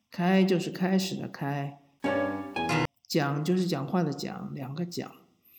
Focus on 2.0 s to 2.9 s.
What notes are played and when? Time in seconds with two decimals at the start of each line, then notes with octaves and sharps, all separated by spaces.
2.04 G2 C#4 C#5 D5
2.56 E2 G#5
2.69 B2 D#3 F4